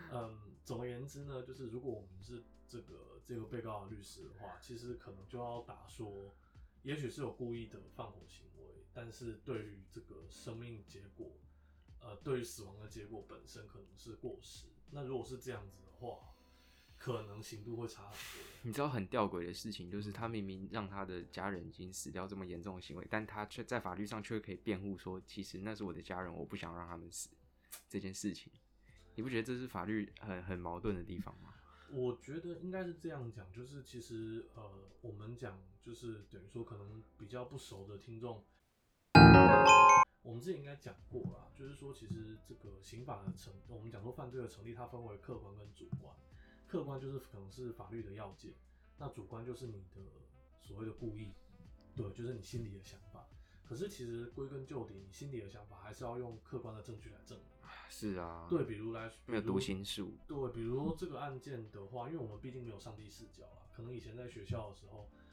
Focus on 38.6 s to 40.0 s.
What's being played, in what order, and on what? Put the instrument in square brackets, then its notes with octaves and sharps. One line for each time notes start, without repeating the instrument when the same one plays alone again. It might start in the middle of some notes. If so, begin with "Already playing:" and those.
[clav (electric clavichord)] A1 D2 D#3 [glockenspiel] G#5 F6 G6
[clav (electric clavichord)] F#2 F#3 C#4 [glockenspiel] A#5
[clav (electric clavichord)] G#4 C5 C#5
[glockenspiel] A5 C6 D#7
C#7